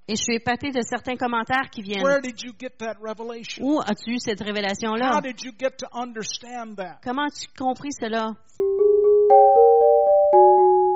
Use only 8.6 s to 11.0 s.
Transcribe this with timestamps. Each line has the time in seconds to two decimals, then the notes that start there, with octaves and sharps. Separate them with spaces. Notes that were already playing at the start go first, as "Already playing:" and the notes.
Already playing: G4
8.79 G#4
9.04 G#4
9.30 C#5 G5
9.56 A#4
9.81 D5
10.07 D5
10.33 F#4 G#5
10.58 F#4